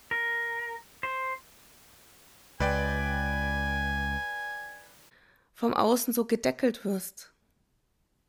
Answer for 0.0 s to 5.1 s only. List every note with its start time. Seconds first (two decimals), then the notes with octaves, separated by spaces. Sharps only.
0.11 A#4
1.03 C5
2.60 C#2 B4 D5 G5 G#5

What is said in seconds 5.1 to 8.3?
vom Außen so gedeckelt wirst.